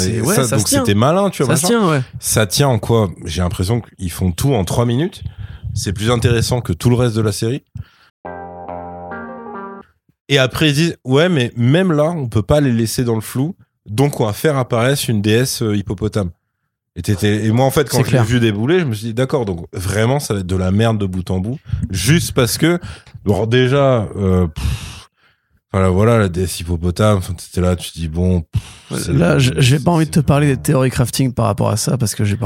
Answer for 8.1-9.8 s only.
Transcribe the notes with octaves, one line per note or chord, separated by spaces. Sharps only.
F2 G4
F2
A#3 G4
C5
A#4
G#4
G3 G4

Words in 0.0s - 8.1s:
Donc, mais ouais, ça, donc c'était malin, tu vois. Ça tient, ouais. ça tient en quoi? J'ai l'impression qu'ils font tout en trois minutes. C'est plus intéressant que tout le reste de la série.